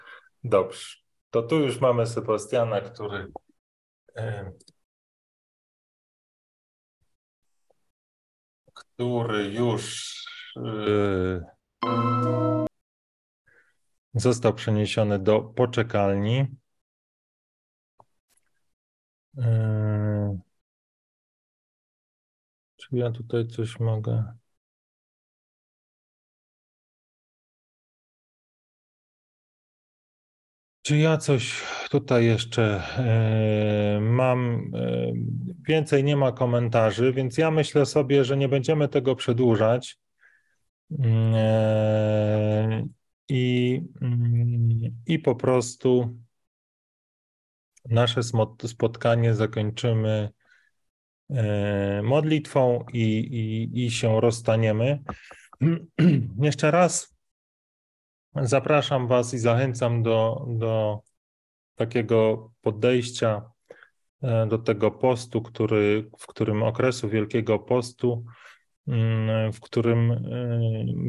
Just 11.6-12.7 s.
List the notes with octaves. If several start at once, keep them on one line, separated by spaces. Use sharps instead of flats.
A#2 B3 C6 E6
D#4 E5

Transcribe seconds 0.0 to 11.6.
Dobrze. To tu już mamy Sebastiana, który który już